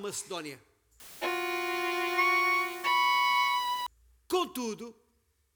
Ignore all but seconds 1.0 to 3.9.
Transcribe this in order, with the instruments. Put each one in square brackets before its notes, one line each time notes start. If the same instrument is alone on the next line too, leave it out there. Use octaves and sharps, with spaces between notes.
[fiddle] F4 F#4
[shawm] C#6
[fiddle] B5 [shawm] C#6